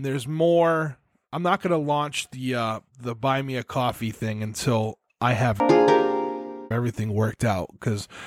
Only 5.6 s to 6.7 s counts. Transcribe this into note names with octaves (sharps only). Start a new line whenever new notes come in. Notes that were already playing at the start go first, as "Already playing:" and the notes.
Already playing: A#3 C4 D4 A#4
F4 G#4
G4 A#4